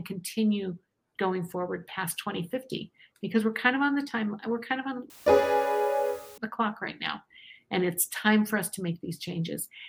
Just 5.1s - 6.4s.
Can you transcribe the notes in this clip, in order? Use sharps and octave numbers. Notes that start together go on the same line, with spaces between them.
C#4 G#4 B4 D5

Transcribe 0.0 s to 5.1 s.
continue going forward past 2050 because we're kind of on the time we're kind of on